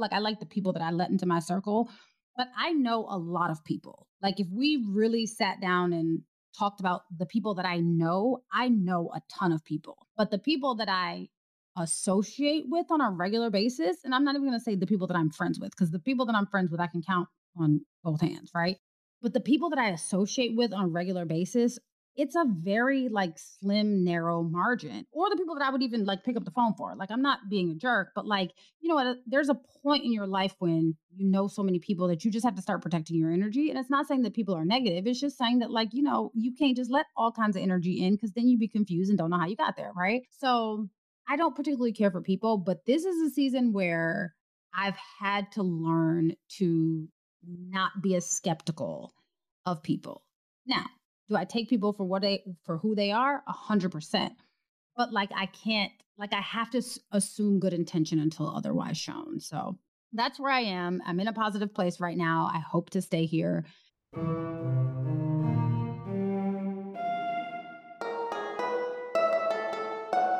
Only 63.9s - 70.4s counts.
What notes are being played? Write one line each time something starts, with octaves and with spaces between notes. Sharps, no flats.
E3
C3
D#3
A#2 A#3
G3
F5
A#4
G#4
B4
E5
E5
A4
A4
F#5